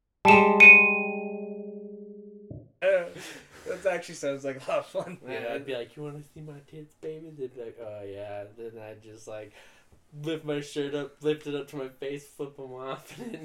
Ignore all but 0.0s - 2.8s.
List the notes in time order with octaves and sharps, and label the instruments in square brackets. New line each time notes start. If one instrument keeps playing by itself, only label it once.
[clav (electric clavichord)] G3 G#3 [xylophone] A5 E7
[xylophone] C#7 [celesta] D#7